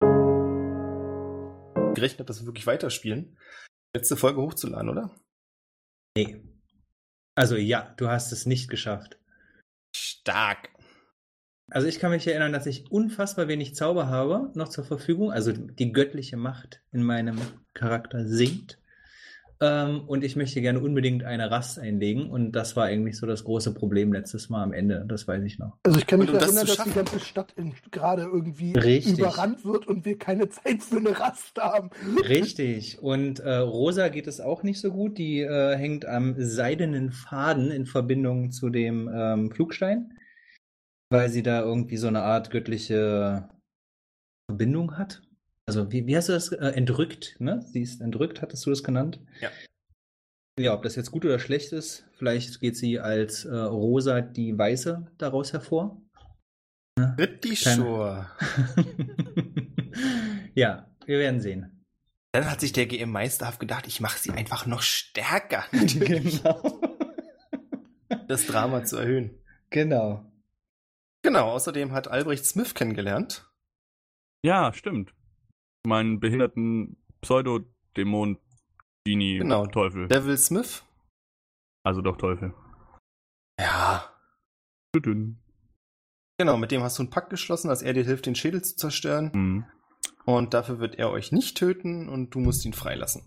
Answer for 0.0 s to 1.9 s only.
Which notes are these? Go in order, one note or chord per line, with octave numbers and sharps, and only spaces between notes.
F#2 C#3 G#3 G#4
D#3 F#3 A3 C5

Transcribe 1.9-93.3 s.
gerechnet habe, dass wir wirklich weiterspielen. Letzte Folge hochzuladen, oder? Nee. Also ja, du hast es nicht geschafft. Stark. Also ich kann mich erinnern, dass ich unfassbar wenig Zauber habe noch zur Verfügung. Also die göttliche Macht in meinem Charakter sinkt. Ähm, und ich möchte gerne unbedingt eine Rast einlegen. Und das war eigentlich so das große Problem letztes Mal am Ende. Das weiß ich noch. Also ich kann mich Und um das erinnern, zu dass die ganze Stadt in, gerade irgendwie Richtig. überrannt wird und wir keine Zeit für eine Rast haben. Richtig. Und äh, Rosa geht es auch nicht so gut. Die äh, hängt am seidenen Faden in Verbindung zu dem ähm, Flugstein, weil sie da irgendwie so eine Art göttliche Verbindung hat. Also wie, wie hast du das? Äh, entrückt, ne? Sie ist entrückt, hattest du das genannt? Ja. Ja, ob das jetzt gut oder schlecht ist, vielleicht geht sie als äh, Rosa die Weiße daraus hervor. Pretty Keine- sure. ja, wir werden sehen. Dann hat sich der GM meisterhaft gedacht, ich mache sie einfach noch stärker, genau. das Drama zu erhöhen. Genau. Genau, außerdem hat Albrecht Smith kennengelernt. Ja, stimmt. Meinen behinderten Pseudodämon Genie Genau. Teufel. Devil Smith. Also doch Teufel. Ja. Tütün. Genau, mit dem hast du einen Pakt geschlossen, dass er dir hilft, den Schädel zu zerstören. Mhm. Und dafür wird er euch nicht töten und du musst ihn freilassen.